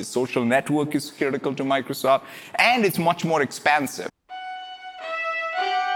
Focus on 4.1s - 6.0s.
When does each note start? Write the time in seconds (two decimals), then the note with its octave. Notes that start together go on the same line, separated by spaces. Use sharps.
4.30 F#5
5.00 E5
5.54 G4 F#5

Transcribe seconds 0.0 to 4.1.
The social network is critical to Microsoft, and it's much more expansive.